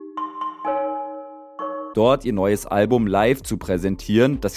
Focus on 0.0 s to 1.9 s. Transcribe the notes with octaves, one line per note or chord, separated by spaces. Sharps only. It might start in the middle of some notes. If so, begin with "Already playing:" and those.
Already playing: D#4 G4
C6
C6
D#4 A#4 C#5 G#5
D#4 A#4 C#5 C#6